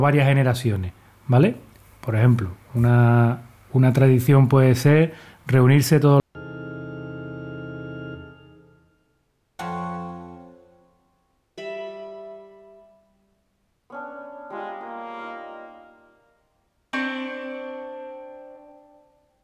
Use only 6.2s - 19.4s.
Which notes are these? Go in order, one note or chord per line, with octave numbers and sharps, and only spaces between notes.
E2 C3 D#4 G#4 A4 F6
F2 F3 C4 C#5 F#5
G3 E5 B5
B3 C#4 D4
G3 G#3 F4
A#3 D#6
D#4 D#5 F5
C4 D4 C#6